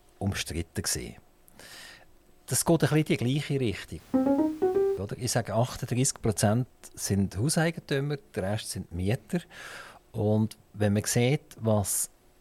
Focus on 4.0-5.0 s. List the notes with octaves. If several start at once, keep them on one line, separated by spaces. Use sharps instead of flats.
C4
C#4
D#4
F#4
G4